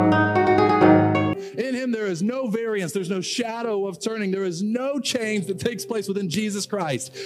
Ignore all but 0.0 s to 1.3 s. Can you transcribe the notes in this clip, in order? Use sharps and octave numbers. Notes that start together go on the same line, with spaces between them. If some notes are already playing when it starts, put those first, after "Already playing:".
Already playing: G#2 F#3 F#4 G#4
D#4
F#4
F#4
G#4
G#4
G#2 D#3 F#3
C#5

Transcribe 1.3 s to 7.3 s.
In him, there is no variance. There's no shadow of turning. There is no change that takes place within Jesus Christ.